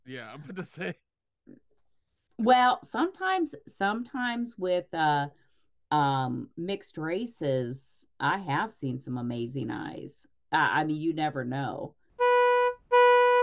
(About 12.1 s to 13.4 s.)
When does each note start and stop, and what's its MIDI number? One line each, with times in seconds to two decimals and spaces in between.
12.20 12.67 71
12.92 13.40 71